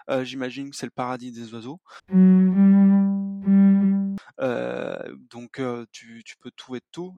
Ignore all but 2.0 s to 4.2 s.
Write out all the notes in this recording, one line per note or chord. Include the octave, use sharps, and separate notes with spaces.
F#3
G3
G3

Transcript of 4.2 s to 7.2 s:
donc tu, tu peux trouver de tout.